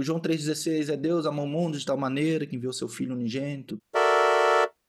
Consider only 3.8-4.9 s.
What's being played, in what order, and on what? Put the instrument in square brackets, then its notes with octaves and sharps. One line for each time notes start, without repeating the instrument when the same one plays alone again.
[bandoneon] F#4 A4 A#4 D5 E5